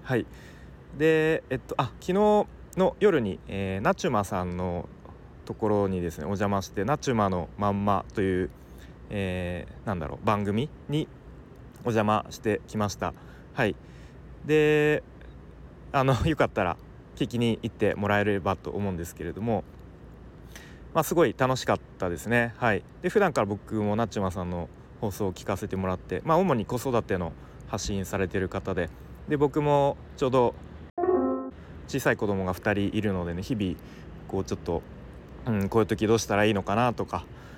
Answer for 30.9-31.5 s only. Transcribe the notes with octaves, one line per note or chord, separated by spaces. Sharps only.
F4
F#4
G#4
C4